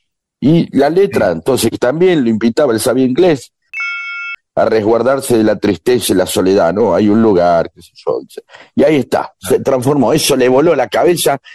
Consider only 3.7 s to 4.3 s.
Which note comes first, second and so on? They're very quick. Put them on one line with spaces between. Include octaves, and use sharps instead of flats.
E7 C#7 F6